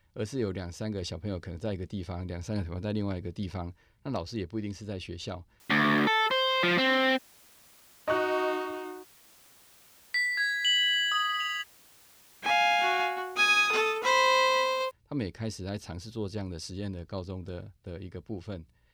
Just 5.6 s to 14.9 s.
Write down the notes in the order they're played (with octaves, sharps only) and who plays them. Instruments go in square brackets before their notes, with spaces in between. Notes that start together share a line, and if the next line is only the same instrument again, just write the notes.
[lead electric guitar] D2
A4
C5
F3
C4
[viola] D#4 F#4 [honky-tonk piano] D#5 C#6 F#6
[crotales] B6
G#6
F#7
D#6
F7
[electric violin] F5 G#5
[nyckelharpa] F#4
[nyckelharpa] G#5 [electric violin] D#6
[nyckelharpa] A4
[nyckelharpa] C5 [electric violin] B5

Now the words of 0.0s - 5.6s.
而是有两三个小朋友可能在一个地方，两三个小朋友在另外一个地方。那老师也不一定是在学校，